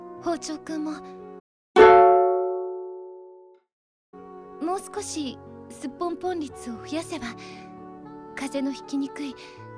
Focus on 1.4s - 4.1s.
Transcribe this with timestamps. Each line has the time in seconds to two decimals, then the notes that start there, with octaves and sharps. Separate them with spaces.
1.76 F#4 A4 C#5 F5